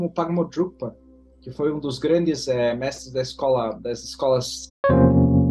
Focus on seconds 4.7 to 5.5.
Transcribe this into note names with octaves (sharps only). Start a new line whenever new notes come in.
C#5
E2 C3 F3 A#3 C#4 C5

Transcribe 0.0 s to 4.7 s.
como Pagmodrupa, que foi um dos grandes é, mestres da escola das escolas